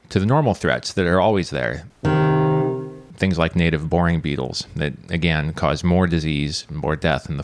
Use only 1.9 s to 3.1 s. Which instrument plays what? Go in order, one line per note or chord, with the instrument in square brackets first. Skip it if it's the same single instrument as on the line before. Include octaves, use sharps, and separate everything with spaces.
[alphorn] C3 [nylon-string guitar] D#3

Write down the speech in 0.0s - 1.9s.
to the normal threats that are always there.